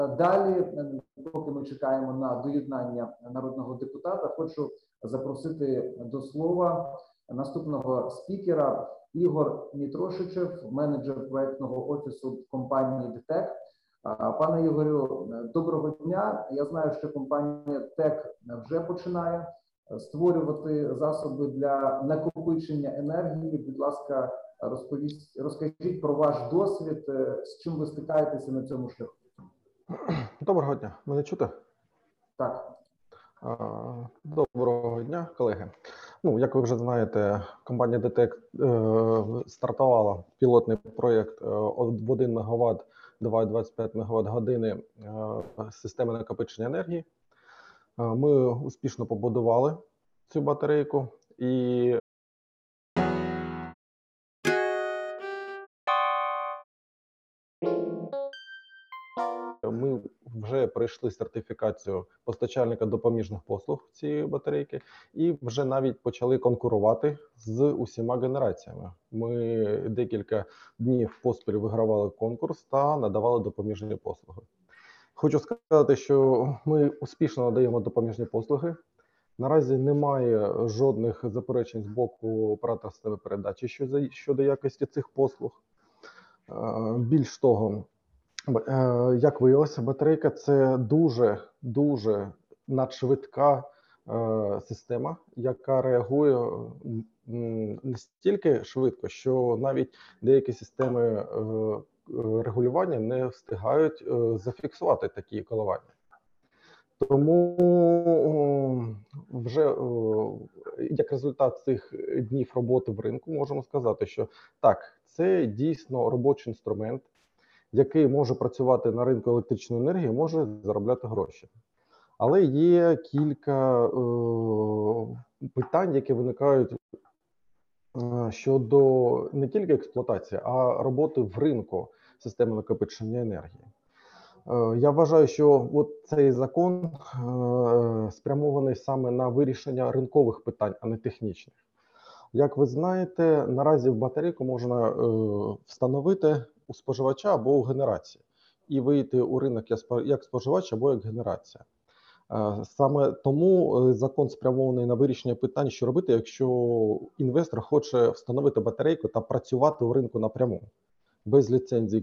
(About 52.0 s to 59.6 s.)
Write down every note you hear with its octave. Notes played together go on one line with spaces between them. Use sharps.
E2 F#3 B3 F#4 G#4
F#4 G#4 D#5
G4
D5 F#5 G5 C6 C#6 D#6
E3 F3 G#3 A3 C#4 F4
C#4
G6
C6
B3 F4 A#4 D5